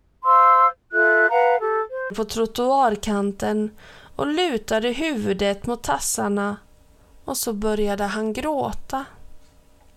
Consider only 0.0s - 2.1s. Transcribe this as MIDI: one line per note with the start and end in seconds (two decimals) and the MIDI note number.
0.25 0.66 72
0.25 0.66 77
0.25 0.66 84
0.25 0.66 88
0.91 1.26 65
0.91 1.26 69
0.91 1.26 76
0.91 1.26 90
1.28 1.54 71
1.28 1.54 77
1.28 1.54 78
1.28 1.54 82
1.59 1.80 67
1.59 1.80 69
1.91 2.07 72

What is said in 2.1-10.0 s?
på trottoarkanten och lutade huvudet mot tassarna och så började han gråta.